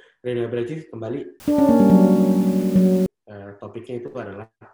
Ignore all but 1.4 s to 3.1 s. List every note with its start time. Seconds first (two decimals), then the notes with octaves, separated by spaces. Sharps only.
1.48 D4
1.58 C#4
1.69 A#3
1.80 G3
1.90 F#3
2.76 F#3